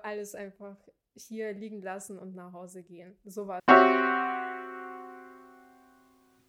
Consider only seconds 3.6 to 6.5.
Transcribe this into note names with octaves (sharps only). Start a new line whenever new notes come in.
C4 F#4 G4 C#5 E5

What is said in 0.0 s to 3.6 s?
alles einfach hier liegen lassen und nach Hause gehen. So war